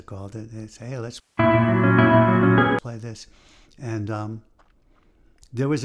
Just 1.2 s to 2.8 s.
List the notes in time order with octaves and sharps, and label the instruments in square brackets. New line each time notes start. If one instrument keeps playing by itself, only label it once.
[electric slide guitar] A#2 E4
A#2
F#3
C#4
A#2 E4
A#2
F#3
C#4
B3 G#4